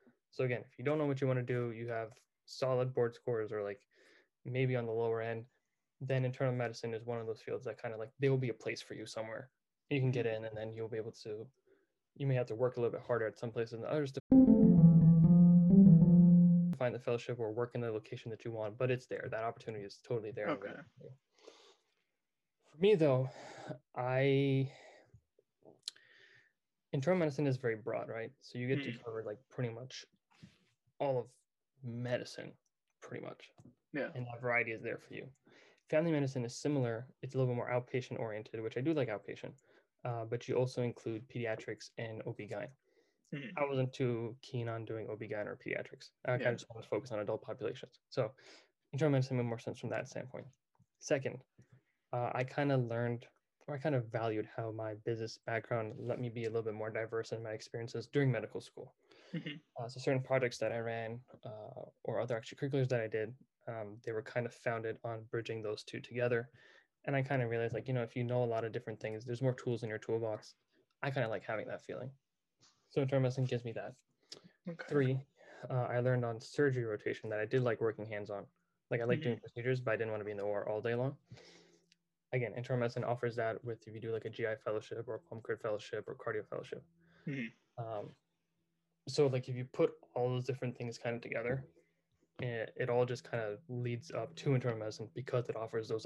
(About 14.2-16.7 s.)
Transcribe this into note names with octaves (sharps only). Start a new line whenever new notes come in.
C4
A3
F3
E3
E3
F3
G3
E3
F3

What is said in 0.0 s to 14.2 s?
So again, if you don't know what you want to do, you have solid board scores or like maybe on the lower end, then internal medicine is one of those fields that kind of like there will be a place for you somewhere. You can get in and then you'll be able to you may have to work a little bit harder at some places than others to